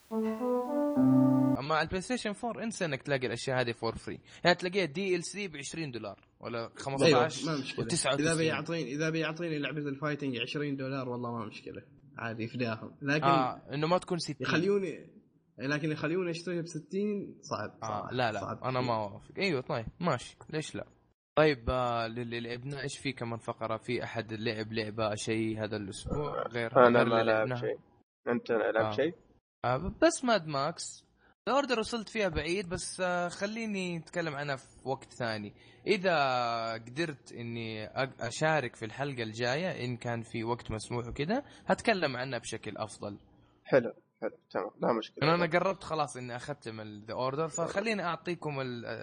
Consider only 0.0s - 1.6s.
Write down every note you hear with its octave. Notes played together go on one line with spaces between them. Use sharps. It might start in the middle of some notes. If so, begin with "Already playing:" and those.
A3
B3
D4
C3 D4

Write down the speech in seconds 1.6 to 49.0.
أما على البلاي ستيشن 4 انسى انك تلاقي الأشياء هذه for free يعني تلاقيها DLC ب 20 دولار ولا 15 أيوه ما مشكلة. و99 إذا بيعطيني إذا بيعطيني لعبة ال fighting 20 دولار والله ما مشكلة. عادي يفداهم لكن آه إنه ما تكون 60 يخليوني لكن يخليوني اشتريها ب 60 صعب آه صراحة. لا لا صعب. أنا ما أوافق. أيوه طيب ماشي. ليش لا؟ طيب آه للي لعبنا إيش في كمان فقرة؟ في أحد لعب لعبة شيء هذا الأسبوع غير أنا ما اللي لعب؟ شيء. أنت لعبت آه. شيء؟ آه بس Mad Max. ال Order وصلت فيها بعيد بس آه خليني أتكلم عنها في وقت ثاني. إذا قدرت إني أشارك في الحلقة الجاية إن كان في وقت مسموح وكذا هتكلم عنها بشكل أفضل. حلو. تمام لا مشكلة. أنا قربت خلاص إني اختم The Order فخليني أعطيكم ال-